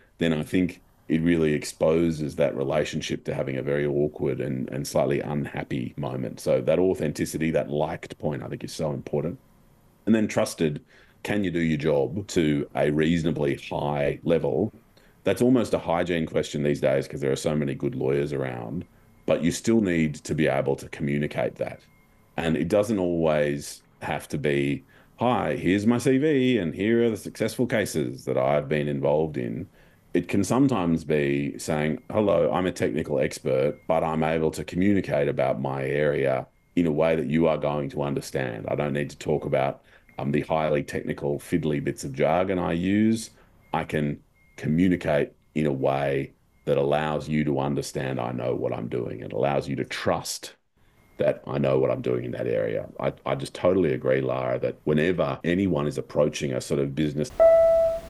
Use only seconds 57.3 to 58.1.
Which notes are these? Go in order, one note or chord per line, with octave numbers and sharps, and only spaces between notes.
E5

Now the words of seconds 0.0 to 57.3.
then I think it really exposes that relationship to having a very awkward and, and slightly unhappy moment. So that authenticity, that liked point, I think is so important. And then trusted, can you do your job to a reasonably high level? That's almost a hygiene question these days because there are so many good lawyers around, but you still need to be able to communicate that. And it doesn't always have to be, hi, here's my CV and here are the successful cases that I've been involved in it can sometimes be saying, hello, I'm a technical expert, but I'm able to communicate about my area in a way that you are going to understand. I don't need to talk about um, the highly technical, fiddly bits of jargon I use. I can communicate in a way that allows you to understand I know what I'm doing. It allows you to trust that I know what I'm doing in that area. I, I just totally agree, Lara, that whenever anyone is approaching a sort of business